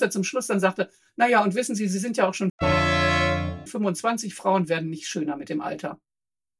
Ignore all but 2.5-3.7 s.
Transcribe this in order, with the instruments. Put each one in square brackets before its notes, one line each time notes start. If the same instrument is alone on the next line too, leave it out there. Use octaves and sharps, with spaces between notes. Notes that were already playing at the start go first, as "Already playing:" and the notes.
[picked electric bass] F2 D3 [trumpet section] F4 E5 C#6 [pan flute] C#5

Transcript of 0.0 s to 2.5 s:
er zum Schluss dann sagte, na ja, und wissen Sie, Sie sind ja auch schon